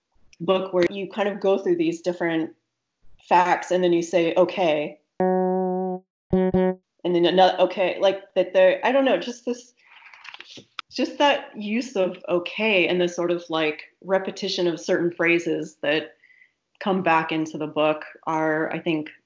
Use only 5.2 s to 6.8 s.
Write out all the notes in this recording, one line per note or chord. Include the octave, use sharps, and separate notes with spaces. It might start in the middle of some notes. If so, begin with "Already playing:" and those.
Already playing: F#3
F#3
F#3